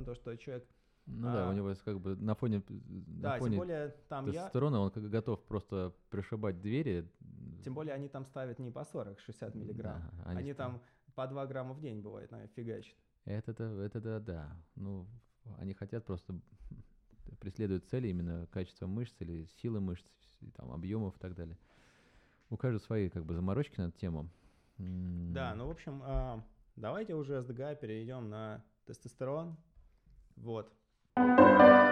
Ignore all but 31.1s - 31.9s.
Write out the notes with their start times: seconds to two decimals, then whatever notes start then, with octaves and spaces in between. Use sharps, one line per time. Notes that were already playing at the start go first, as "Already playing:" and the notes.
31.17 B3
31.38 G2 C5
31.59 B3 D5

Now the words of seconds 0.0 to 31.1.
то, что человек, Ну да, А. у него есть как бы на фоне, да, на тем фоне более там я, тестостерона он как готов просто пришибать двери. тем более они там ставят не по 40-60 миллиграмм, Да, они, ст- там по 2 грамма в день бывает, наверное, фигачат. Это да, это да, да. Ну, они хотят просто преследуют цели именно качества мышц или силы мышц, и там объемов и так далее. У каждого свои как бы заморочки на эту тему. Да, ну, в общем, а, давайте уже с ДГА перейдем на тестостерон, вот.